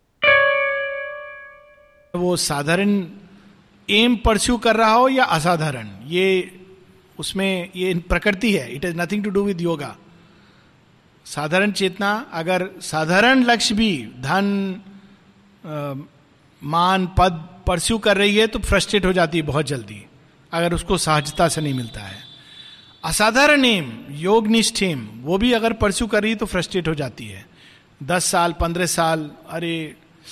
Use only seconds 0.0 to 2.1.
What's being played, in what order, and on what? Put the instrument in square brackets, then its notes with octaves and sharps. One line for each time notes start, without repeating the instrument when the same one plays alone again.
[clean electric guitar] C#5 D5